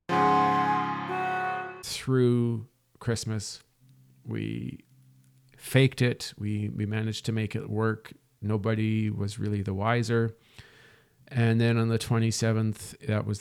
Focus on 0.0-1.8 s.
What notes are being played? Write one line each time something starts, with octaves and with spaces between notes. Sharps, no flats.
G#2 C#3 F3 F#5 G#5 C6
F#4